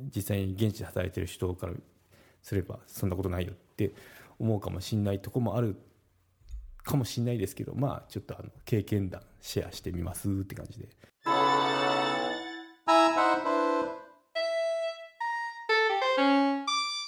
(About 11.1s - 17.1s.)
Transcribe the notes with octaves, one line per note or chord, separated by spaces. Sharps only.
B1 C#3 E4 A4 F#5 E6 A6
E4 G#5 A#5 E6
D#4 E4 C5 E5 F#5
D4 E4 B4 C5
E5
A#5
A4
G4
C5
C#4
D6